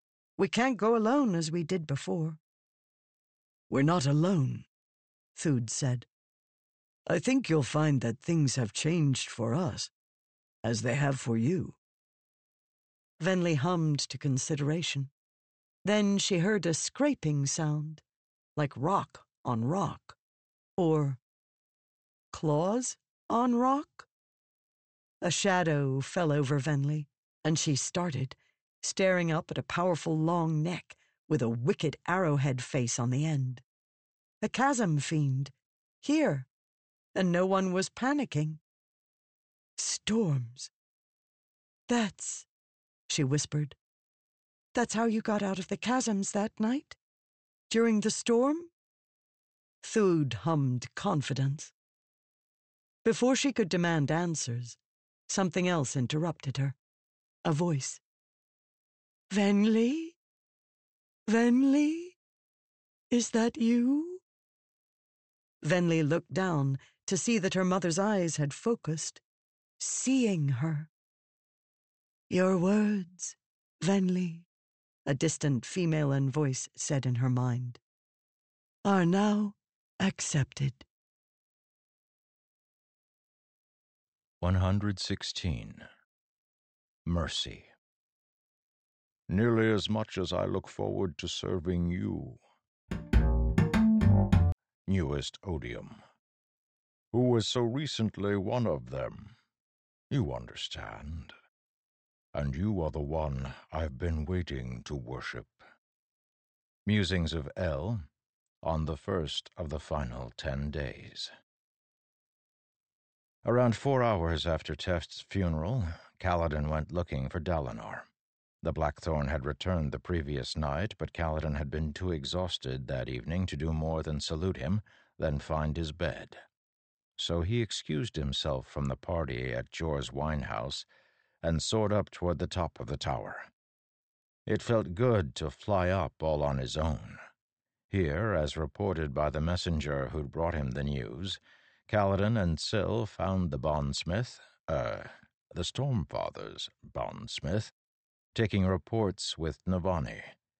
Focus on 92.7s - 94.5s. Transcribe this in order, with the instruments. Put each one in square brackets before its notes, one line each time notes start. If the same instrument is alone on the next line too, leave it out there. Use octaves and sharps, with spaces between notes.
[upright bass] D4
A#1 D#2
D#3
A3
G1 D4
F2 D3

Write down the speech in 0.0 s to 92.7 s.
We can't go alone as we did before. We're not alone, Thude said. I think you'll find that things have changed for us, as they have for you. Venli hummed to consideration. Then she heard a scraping sound, like rock on rock, or claws on rock. A shadow fell over Venli, and she started, staring up at a powerful long neck with a wicked arrowhead face on the end. A chasm fiend, here, and no one was panicking. Storms. That's, she whispered. That's how you got out of the chasms that night? During the storm? Thude hummed confidence. Before she could demand answers, something else interrupted her. A voice. Venli? Venli? Is that you? Venli looked down to see that her mother's eyes had focused, seeing her. Your words, Venli, a distant female voice said in her mind, are now accepted. 116. Mercy. Nearly as much as I look forward to serving you,